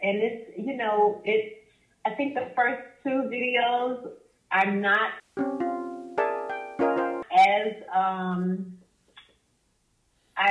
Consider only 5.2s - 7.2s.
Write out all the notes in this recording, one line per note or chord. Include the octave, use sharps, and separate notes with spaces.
C4 C#4 G4
F4
G#4 A#4 D5 E5 G#5 A5
G5
C#4 F4 A#4 D#5 G#5
F4 C5 G5